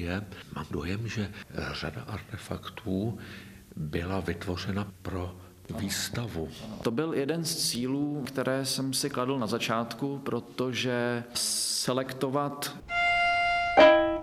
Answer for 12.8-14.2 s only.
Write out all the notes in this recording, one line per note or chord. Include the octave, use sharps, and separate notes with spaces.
F5
E4 D#5 G5